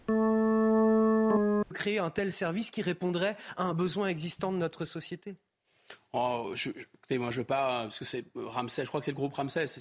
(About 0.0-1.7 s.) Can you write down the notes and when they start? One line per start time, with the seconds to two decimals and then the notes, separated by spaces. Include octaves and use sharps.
0.09 A3
1.30 G#3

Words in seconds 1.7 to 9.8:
créer un tel service qui répondrait à un besoin existant de notre société. Oh, je, je veux pas, parce que c'est Ramsey, je crois que c'est le groupe Ramsey, c'est